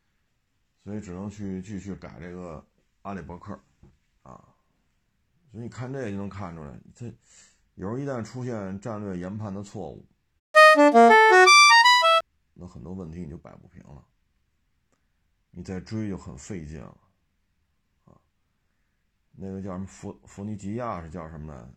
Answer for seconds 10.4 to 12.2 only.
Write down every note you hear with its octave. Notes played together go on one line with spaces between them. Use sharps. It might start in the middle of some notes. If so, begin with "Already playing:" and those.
D#5
D4
A#3
A4
F#4
D6
A#5
B5
E5